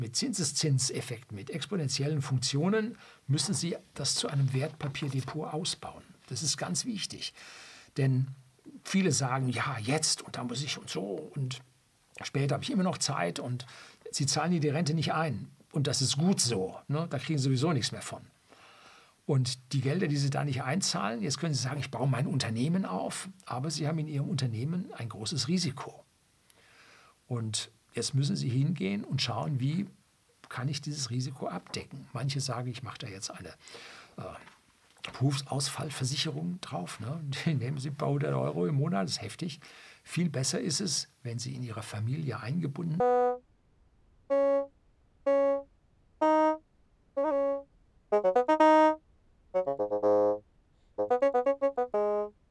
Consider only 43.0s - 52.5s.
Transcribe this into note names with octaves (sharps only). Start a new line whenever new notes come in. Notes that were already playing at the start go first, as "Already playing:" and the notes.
Already playing: B3
C#4
C#4
D#4
C#4
D#4
C#4
G#3
F#3
B3
D#4
D#4
F#3
C#3
G#2
G#2
G#2
G#2
B3
C#4
B3
C#4
C#4
B3
G#3